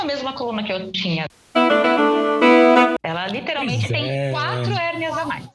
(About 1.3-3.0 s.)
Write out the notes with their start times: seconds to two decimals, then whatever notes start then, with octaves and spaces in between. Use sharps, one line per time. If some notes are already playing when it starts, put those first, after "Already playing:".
1.55 B3 E4
1.69 A3 D4
1.83 B3 E4
1.97 A3 D4
2.41 B3 E4
2.76 B3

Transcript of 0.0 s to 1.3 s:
a mesma coluna que eu tinha.